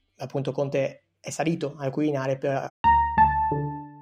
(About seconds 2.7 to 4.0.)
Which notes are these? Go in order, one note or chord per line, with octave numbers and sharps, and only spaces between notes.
D2 A#5
D2 A5
D3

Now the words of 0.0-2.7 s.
appunto Conte è salito al Quirinale per